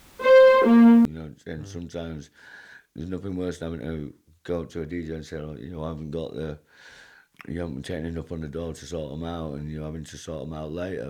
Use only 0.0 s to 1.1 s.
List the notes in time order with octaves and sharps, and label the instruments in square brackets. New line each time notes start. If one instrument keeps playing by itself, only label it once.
[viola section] C5
A#3